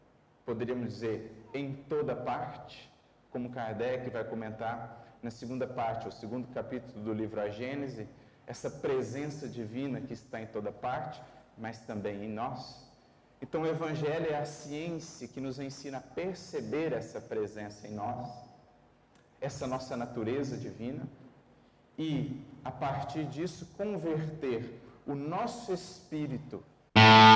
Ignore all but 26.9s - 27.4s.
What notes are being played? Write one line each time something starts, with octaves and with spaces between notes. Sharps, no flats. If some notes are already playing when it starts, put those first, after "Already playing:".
A2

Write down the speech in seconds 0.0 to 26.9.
poderíamos dizer em toda parte, como Kardec vai comentar na segunda parte, o segundo capítulo do livro A Gênese, essa presença divina que está em toda parte, mas também em nós. Então, o Evangelho é a ciência que nos ensina a perceber essa presença em nós, essa nossa natureza divina, e, a partir disso, converter o nosso espírito,